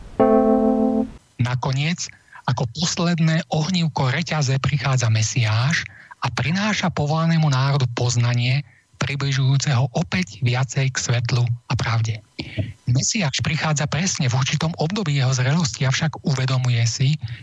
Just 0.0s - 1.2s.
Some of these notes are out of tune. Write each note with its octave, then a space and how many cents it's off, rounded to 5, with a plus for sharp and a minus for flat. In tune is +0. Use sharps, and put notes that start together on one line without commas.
A3 +0 C4 -15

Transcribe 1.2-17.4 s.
Nakoniec, ako posledné ohnívko reťaze prichádza Mesiáš a prináša povolanému národu poznanie, približujúceho opäť viacej k svetlu a pravde. Mesiáš prichádza presne v určitom období jeho zrelosti, avšak uvedomuje si,